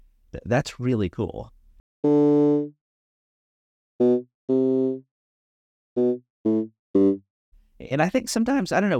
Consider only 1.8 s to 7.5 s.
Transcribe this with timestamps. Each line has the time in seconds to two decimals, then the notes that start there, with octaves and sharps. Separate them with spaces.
2.04 D3
4.00 B2
4.49 C3
5.96 B2
6.45 A2
6.95 G2